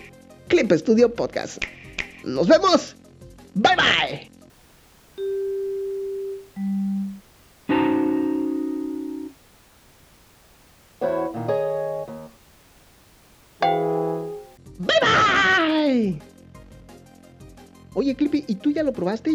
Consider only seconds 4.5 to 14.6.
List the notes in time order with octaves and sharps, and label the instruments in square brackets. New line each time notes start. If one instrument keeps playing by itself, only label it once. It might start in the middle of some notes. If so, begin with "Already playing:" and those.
[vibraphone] G4
G3
[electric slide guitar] C#4 D#4 F#4 C5 A5 A#5
[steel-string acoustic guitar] E2 E4 F#4 C5 C#5
A#2 D#3
D#3 G#4 C#5 D#5
D#2
[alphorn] E3 [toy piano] F#4 C5 G5 [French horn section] G#4 [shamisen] F5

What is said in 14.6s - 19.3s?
Bye bye. Oye, Clippy, ¿y tú ya lo probaste?